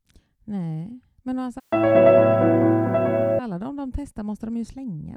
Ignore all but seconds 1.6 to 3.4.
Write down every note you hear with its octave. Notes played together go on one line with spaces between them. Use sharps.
A2 E5
C#5
F#3 B3 E4 E5
E5
A2
F#3 B3 E4
A2
F#3 B3 E4
E5
A2 C#5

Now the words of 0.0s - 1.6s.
Nej, men alltså